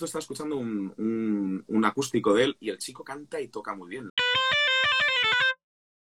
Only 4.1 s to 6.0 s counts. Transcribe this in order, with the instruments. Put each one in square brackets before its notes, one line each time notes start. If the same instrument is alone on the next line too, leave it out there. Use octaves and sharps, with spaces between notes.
[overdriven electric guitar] B4
C5
D5
C5
D5
C5
D5
C5
B4
A4
B4
C5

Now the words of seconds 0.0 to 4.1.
estaba escuchando un, un, acústico de él y el chico canta y toca muy bien